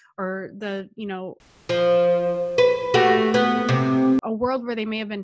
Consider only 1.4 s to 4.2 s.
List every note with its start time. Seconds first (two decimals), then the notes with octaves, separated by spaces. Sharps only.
1.69 F3
2.58 B4
2.94 A3 F#4 G4
3.34 B3
3.69 C3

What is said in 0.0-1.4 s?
or the you know